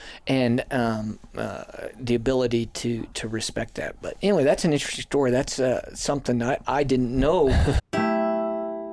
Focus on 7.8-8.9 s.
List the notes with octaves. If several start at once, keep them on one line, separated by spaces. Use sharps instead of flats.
A3 E4 G4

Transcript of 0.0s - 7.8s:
and um, uh, the ability to to respect that. But anyway, that's an interesting story. That's uh, something I, I didn't know